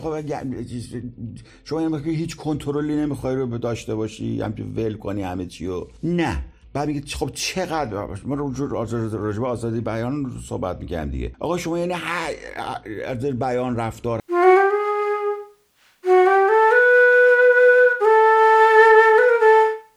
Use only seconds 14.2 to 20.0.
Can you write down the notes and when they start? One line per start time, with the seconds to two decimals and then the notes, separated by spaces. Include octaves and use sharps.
14.29 F4
14.43 F#4
14.56 G4
14.70 G#4
16.05 F#4
16.26 G4
16.48 A4
16.71 B4
18.00 G#4
18.05 A4
19.18 B4
19.29 A#4
19.40 A4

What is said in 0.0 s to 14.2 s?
خب شما یعنی هیچ کنترلی نمی‌خوای رو داشته باشی همچون ول کنی همه چی نه. بعد میگه خب چقدر ما راجب آزادی بیان صحبت می‌کنم دیگه. آقا شما یعنی هر بیان رفتار